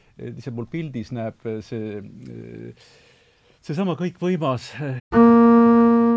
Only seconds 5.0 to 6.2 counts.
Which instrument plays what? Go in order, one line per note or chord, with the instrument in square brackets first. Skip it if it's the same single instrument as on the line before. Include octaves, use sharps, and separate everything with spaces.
[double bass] A#3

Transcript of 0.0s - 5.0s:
et lihtsalt mul pildis näeb see seesama kõikvõimas